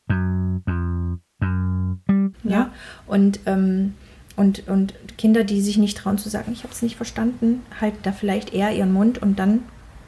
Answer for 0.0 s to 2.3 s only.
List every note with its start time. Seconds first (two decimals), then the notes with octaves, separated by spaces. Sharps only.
0.10 F#2
0.67 F2
1.42 F#2
2.09 G3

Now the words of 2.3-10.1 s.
Ja. ja? Und, ähm, und, und Kinder, die sich nicht trauen zu sagen, ich habe es nicht verstanden, halten da vielleicht eher ihren Mund und dann